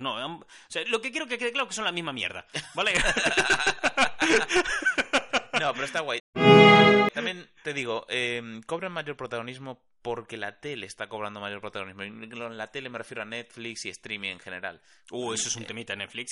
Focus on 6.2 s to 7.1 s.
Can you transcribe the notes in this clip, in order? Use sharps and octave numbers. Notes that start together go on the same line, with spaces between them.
C3 E3 G#3 G#4